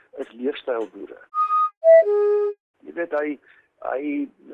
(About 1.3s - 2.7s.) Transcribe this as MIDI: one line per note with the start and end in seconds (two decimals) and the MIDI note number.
1.33 1.64 87
1.84 2.03 76
2.04 2.47 68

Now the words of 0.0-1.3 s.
is leefstylboere.